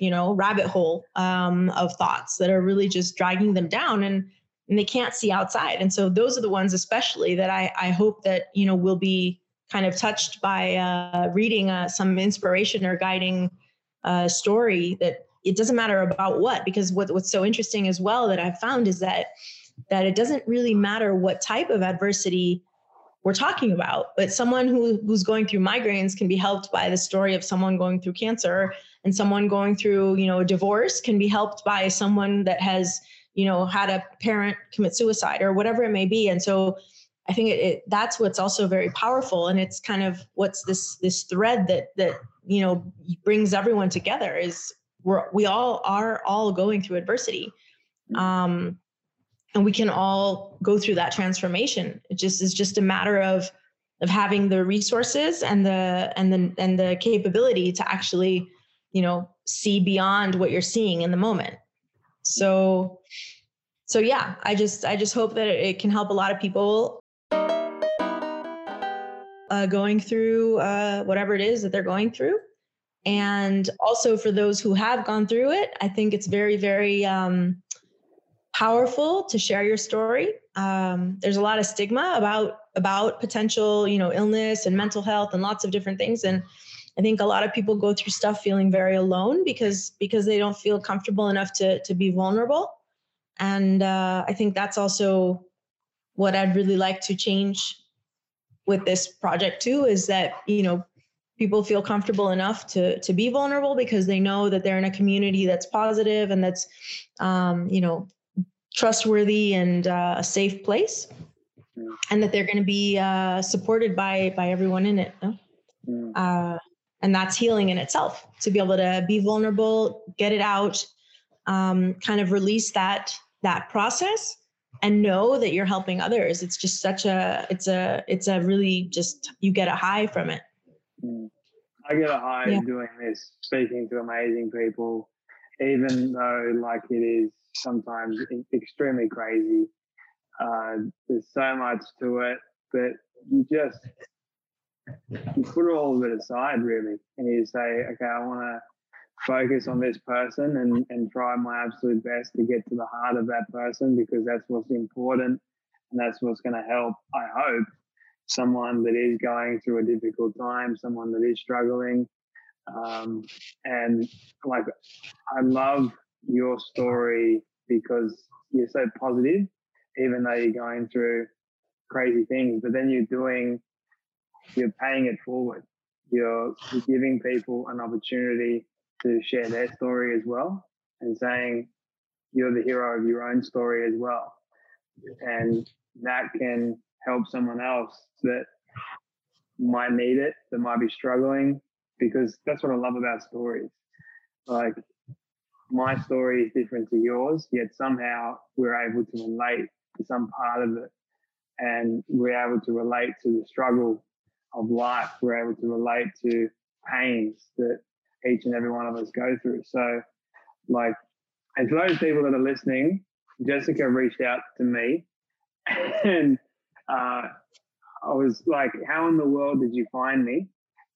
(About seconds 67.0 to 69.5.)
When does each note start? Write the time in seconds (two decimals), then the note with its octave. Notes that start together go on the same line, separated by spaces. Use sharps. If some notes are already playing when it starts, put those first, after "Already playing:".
67.31 G3 A#3 D#4 D#5
67.49 E5
67.82 D#5
67.99 G3 B3 D#4 E4
68.22 D#4
68.44 E4
68.67 G#3 B3 D#4 G4
68.74 E4
68.82 G4